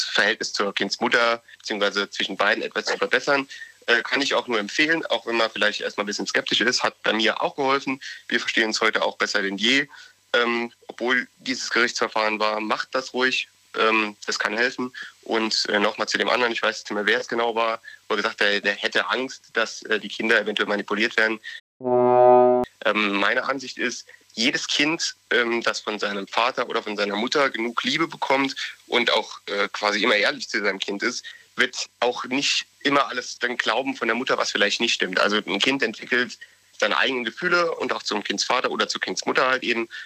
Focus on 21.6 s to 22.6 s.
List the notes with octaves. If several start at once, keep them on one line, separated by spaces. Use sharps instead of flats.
B2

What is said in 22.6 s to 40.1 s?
Ähm, meine Ansicht ist, jedes Kind, ähm, das von seinem Vater oder von seiner Mutter genug Liebe bekommt und auch äh, quasi immer ehrlich zu seinem Kind ist, wird auch nicht immer alles dann glauben von der Mutter, was vielleicht nicht stimmt. Also ein Kind entwickelt seine eigenen Gefühle und auch zum Kindsvater oder zur Kindsmutter halt eben